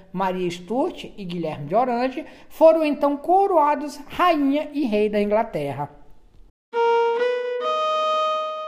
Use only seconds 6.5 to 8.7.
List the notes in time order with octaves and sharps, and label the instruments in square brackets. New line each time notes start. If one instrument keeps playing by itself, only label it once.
[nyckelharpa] A#4
B4
D#5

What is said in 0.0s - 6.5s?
Maria Stuart e Guilherme de Orange foram então coroados rainha e rei da Inglaterra.